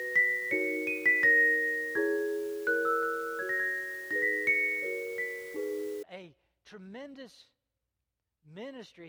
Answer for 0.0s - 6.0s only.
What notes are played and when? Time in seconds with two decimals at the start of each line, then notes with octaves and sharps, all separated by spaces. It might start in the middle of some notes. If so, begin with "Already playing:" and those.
Already playing: F#4 B4 A#6
0.16 B6
0.51 D#4 F#4 A#4 C#5 C#7
0.87 D#7
1.06 B6
1.23 D#4 A#4 C#5 A#6
1.95 E4 G#4 C#5 G#6
2.67 E4 A#4 C#5 F#6
2.85 E6
3.03 F#6
3.39 F#4 C#5 G#6
3.49 A#6
3.60 G#6
4.11 D#4 G#4 B4 A#6
4.22 B6
4.47 C#7
4.82 F#4 A#4 C#5
5.18 B6
5.54 D#4 G#4 B4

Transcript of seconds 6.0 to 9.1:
a tremendous ministry